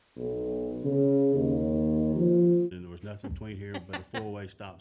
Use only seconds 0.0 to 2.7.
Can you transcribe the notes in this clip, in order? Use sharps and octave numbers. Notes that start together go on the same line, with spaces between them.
B1
C#3
D#2
F3